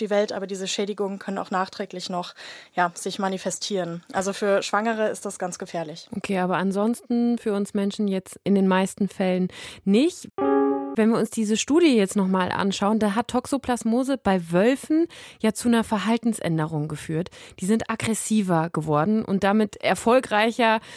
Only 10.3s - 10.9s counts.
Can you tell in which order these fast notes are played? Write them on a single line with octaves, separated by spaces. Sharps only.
G4 C#4 G#4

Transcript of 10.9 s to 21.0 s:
Wenn wir uns diese Studie jetzt nochmal anschauen, da hat Toxoplasmose bei Wölfen ja zu einer Verhaltensänderung geführt. Die sind aggressiver geworden und damit erfolgreicher,